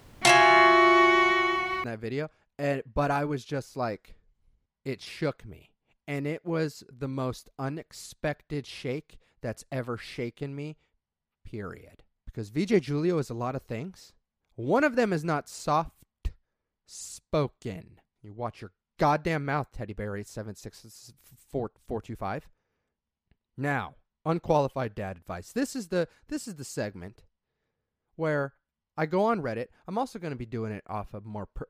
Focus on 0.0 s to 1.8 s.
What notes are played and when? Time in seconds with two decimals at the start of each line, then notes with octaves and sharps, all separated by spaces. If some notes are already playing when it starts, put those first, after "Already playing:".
0.25 F4 F#4 E5 G#5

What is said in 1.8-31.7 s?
that video. And but I was just like it shook me. And it was the most unexpected shake that's ever shaken me, period. Because VJ Giulio is a lot of things. One of them is not soft spoken. You watch your goddamn mouth, Teddy Bear 8764425. Now, unqualified dad advice. This is the this is the segment where I go on Reddit. I'm also going to be doing it off of more per,